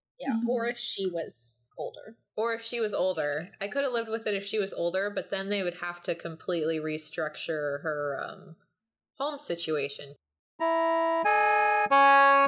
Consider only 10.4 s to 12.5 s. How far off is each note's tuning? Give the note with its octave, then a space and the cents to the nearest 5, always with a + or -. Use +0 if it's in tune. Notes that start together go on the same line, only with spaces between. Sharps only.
E4 +0 A#5 +5
A4 -35 D#5 -30 G#5 +0
C#4 +0 C#5 +0 G#5 +0